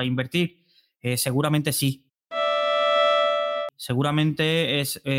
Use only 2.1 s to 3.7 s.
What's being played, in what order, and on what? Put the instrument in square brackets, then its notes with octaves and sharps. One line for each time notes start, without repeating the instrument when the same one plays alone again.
[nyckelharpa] D5 E5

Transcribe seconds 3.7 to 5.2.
Seguramente es